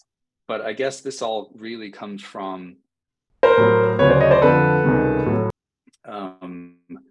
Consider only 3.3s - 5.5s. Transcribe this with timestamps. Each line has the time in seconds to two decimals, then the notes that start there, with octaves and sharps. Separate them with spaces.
3.43 A#4 C5
3.57 A2 F#3
3.99 D2 C#3 F#3 B4 C#5
4.09 C5 D5
4.20 C#5 D#5
4.31 C5 D5
4.42 F2 D3 F3 A4 B4
4.84 C#2 C3 D#3 G3
5.26 A2 F#3